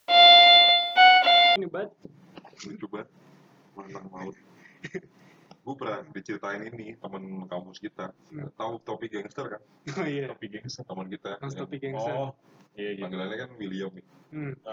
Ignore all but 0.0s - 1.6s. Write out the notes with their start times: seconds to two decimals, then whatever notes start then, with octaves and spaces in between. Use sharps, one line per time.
0.10 F5
0.96 F#5
1.24 F5